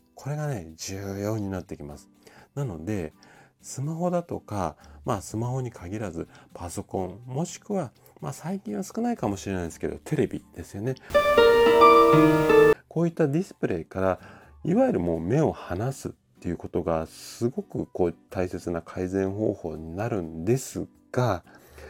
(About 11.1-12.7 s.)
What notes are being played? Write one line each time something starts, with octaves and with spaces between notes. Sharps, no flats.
D5
A#4
E4
D6
D#3
A4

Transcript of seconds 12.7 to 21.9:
こういったディスプレイから、いわゆるもう目を離すっていうことがすごくこう大切な改善方法になるんですが、